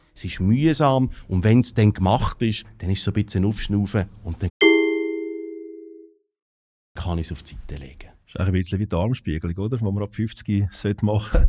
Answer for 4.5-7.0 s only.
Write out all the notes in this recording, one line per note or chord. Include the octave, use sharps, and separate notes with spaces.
E4 G4 G#4 C7 G7